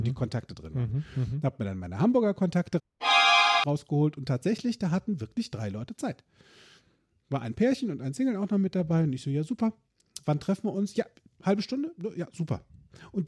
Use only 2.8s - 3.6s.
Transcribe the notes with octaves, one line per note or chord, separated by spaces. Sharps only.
F5 G5 G#5 C6 D6 D#6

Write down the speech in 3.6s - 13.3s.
rausgeholt und tatsächlich, da hatten wirklich drei Leute Zeit. War ein Pärchen und ein Single auch noch mit dabei und ich so, ja super, wann treffen wir uns? Ja, halbe Stunde? Ja, super. Und